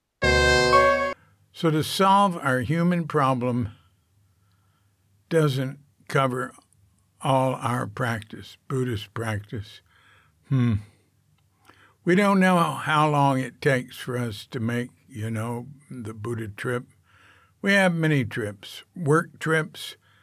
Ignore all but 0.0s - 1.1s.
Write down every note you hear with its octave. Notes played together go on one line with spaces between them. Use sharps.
D2 B2 C5
C#5 C#6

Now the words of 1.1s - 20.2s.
So to solve our human problem doesn't cover all our practice, Buddhist practice. Hmm. We don't know how long it takes for us to make, you know, the Buddha trip. We have many trips, work trips,